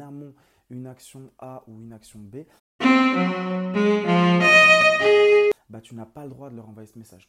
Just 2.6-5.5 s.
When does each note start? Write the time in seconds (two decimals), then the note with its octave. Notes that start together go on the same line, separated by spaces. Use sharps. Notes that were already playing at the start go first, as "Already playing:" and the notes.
2.80 C4
3.15 F#3
3.74 G#3
4.06 F3
4.42 D#5
5.00 G#4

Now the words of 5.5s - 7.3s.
bah tu n'as pas le droit de leur envoyer ce message.